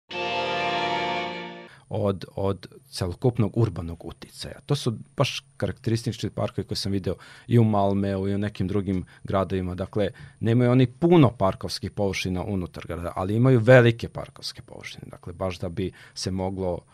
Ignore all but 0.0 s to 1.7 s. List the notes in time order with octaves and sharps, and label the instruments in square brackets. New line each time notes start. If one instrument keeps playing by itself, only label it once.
[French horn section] G2 F3 [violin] A#3 D5 [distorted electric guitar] F#4 A5